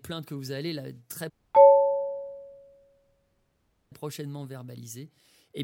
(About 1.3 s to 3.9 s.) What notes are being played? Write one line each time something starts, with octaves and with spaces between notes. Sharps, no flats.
C#5 A5